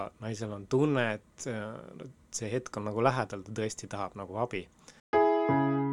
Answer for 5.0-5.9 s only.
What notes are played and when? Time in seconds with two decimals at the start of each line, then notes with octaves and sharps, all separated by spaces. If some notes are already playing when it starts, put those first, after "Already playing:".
5.13 E4 G#4
5.49 C#3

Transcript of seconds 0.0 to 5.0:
naisel on tunne, et äh, see hetk on nagu lähedal, ta tõesti tahab nagu abi.